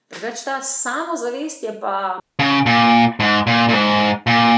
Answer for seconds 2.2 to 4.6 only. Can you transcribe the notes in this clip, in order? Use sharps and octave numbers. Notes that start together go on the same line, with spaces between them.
C#3
A#2
G#2
A#2
A#2
G#2
A#2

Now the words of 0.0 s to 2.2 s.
Več ta samozavest je pa,